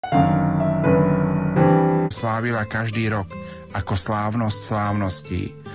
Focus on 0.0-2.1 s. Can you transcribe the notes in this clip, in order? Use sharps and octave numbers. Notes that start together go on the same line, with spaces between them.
F#5
G1 F#2 D#3 F5
E5
G1 F#2 D#3 B4
G2 E3 G3 C4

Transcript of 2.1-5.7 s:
slávila každý rok ako slávnosť slávností,